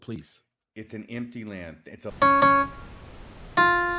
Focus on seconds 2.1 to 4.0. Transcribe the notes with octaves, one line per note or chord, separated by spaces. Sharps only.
C#4
C#4
F4